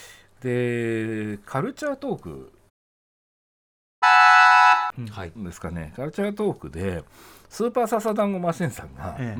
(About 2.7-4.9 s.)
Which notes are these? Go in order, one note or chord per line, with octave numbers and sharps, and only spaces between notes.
F#5 G#5 A5 B5 E6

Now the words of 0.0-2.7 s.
でカルチャートーク